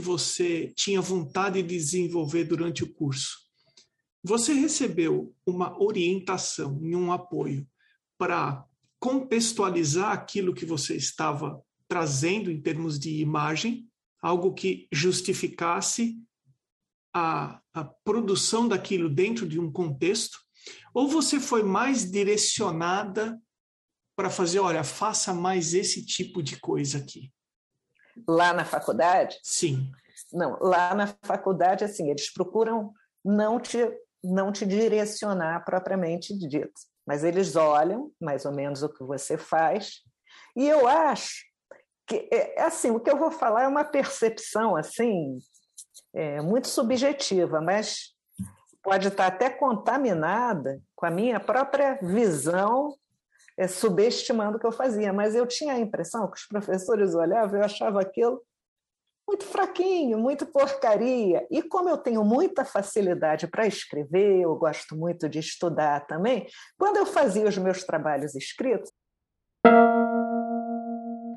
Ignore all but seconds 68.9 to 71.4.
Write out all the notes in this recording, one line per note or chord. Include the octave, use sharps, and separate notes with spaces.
A#3 E5 F5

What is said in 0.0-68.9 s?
você tinha vontade de desenvolver durante o curso, você recebeu uma orientação e um apoio para contextualizar aquilo que você estava trazendo em termos de imagem, algo que justificasse a, a produção daquilo dentro de um contexto, ou você foi mais direcionada para fazer, olha, faça mais esse tipo de coisa aqui? Lá na faculdade? Sim. Não, lá na faculdade, assim, eles procuram não te não te direcionar propriamente dito, mas eles olham mais ou menos o que você faz, e eu acho que, é, é, assim, o que eu vou falar é uma percepção, assim, é, muito subjetiva, mas pode estar até contaminada com a minha própria visão, é, subestimando o que eu fazia, mas eu tinha a impressão que os professores olhavam e eu achava aquilo muito fraquinho, muito porcaria. E como eu tenho muita facilidade para escrever, eu gosto muito de estudar também, quando eu fazia os meus trabalhos escritos,